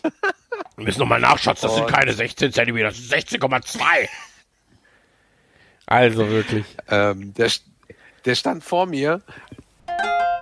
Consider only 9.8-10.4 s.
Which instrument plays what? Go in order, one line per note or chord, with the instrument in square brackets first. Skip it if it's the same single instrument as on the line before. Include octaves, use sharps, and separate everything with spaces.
[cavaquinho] F4
G5
G#4 F5
C5